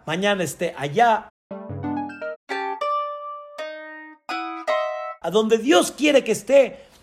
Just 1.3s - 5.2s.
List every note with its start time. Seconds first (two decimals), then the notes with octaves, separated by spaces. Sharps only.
1.51 G3 A3
1.69 G2 C#3 E3 G3
1.83 G#3 B3 D4 F#5
1.97 G#5
2.09 F6 G6 E7
2.21 A#4 D#5 E6 F6
2.49 C#4 G4 A5
2.81 D5
3.58 D#4
4.29 E4 F#5 D#6
4.67 D#5 E5 F#5 C6